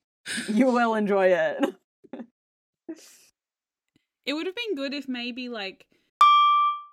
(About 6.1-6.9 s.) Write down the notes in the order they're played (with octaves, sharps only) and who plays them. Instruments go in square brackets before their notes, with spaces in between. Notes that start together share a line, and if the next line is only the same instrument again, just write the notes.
[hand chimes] D6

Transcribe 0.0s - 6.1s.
you will enjoy it. it would have been good if maybe like